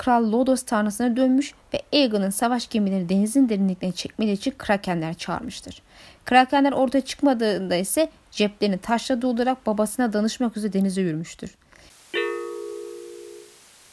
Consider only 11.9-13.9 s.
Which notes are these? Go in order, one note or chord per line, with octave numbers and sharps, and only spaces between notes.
F4 G#4 A#4